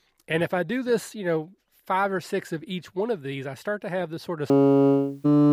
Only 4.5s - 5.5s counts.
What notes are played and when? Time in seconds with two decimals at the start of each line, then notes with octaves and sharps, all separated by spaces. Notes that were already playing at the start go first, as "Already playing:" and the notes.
Already playing: C#3
5.25 D3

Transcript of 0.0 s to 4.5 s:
And if I do this, you know, five or six of each one of these, I start to have this sort of